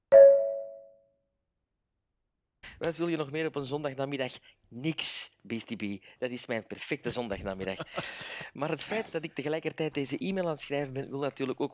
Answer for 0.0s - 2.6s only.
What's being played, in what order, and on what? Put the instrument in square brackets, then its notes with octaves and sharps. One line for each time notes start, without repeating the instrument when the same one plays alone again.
[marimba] C#5 E5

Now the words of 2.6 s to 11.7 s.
Wat wil je nog meer op een zondagnamiddag? Niks, Beastie B. Dat is mijn perfecte zondagnamiddag. Maar het feit dat ik tegelijkertijd deze e-mail aan het schrijven ben, wil natuurlijk ook